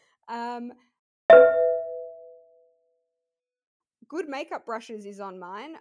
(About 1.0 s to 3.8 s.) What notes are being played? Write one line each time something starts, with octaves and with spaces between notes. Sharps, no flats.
B4 E5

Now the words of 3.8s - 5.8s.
good makeup brushes is on mine.